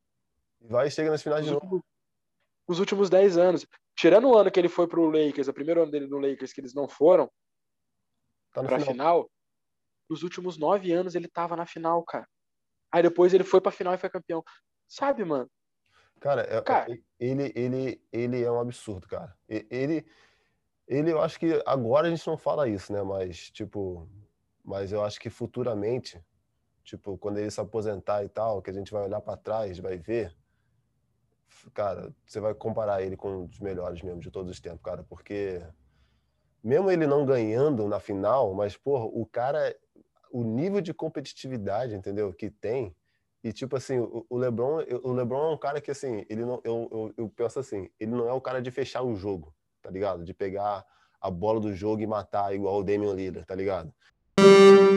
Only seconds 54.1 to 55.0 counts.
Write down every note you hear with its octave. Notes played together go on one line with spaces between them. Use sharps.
G3